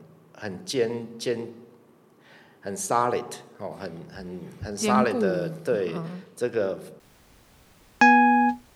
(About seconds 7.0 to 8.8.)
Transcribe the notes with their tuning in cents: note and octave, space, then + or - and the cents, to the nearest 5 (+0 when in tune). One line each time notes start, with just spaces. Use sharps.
B3 -20 G#5 +0